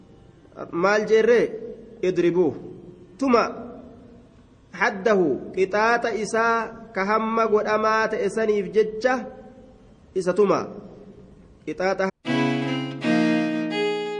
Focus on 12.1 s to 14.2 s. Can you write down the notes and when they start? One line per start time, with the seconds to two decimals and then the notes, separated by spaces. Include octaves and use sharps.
12.25 C#3 B3 E4
12.65 C4
13.02 F3 A#3 D#4
13.71 G#4